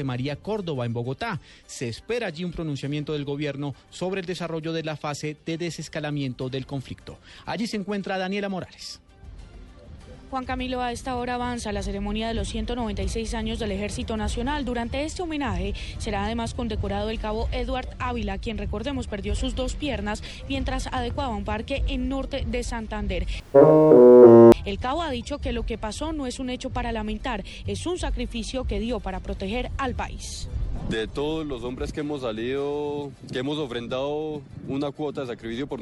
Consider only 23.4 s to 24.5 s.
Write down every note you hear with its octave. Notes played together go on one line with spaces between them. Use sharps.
C#3
D#3
B2
A#2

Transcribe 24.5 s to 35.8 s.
El cabo ha dicho que lo que pasó no es un hecho para lamentar, es un sacrificio que dio para proteger al país. De todos los hombres que hemos salido, que hemos ofrendado una cuota de sacrificio por